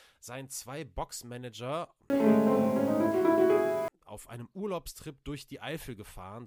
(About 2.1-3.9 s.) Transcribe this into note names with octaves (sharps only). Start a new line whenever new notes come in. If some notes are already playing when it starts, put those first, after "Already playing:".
Already playing: C#4
A3
G#3
C4
A3
C4
C#4
D#4
E4
F#4
E4
F#4
G#4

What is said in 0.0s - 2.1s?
seien zwei Boxmanager